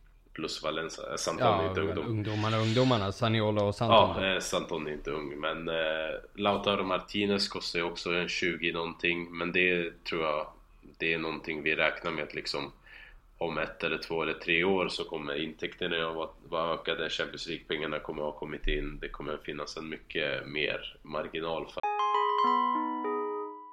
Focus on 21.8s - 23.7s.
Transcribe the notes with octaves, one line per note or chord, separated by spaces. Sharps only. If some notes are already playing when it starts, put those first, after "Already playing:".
G#4 G#5
C6
G#4 B5
B5
C6
B3 B5
D#4
G#4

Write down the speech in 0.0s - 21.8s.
plus Valencia. Eh, Santon är Ja, inte men ungdom. ungdomarna, ungdomarna. Saniola och Ja, Santon. eh, Santon är inte ung men eh, Lautaro Martinez kostar ju också en 20 någonting men det tror jag det är någonting vi räknar med att liksom om ett eller två eller tre år så kommer intäkterna att vara- vara ökade, Champions League-pengarna kommer att ha kommit in, det kommer att finnas en mycket mer marginal för